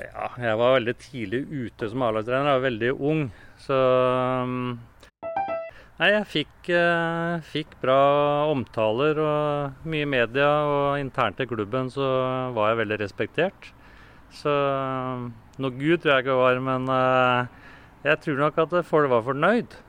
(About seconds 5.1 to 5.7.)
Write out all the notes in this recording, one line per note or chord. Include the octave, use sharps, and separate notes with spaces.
E5
G5
E5